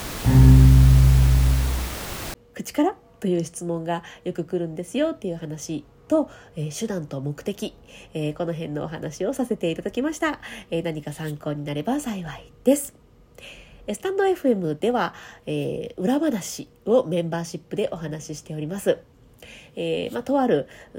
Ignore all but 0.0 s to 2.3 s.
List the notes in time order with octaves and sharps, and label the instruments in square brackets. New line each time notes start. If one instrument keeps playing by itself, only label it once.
[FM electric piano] B1 C3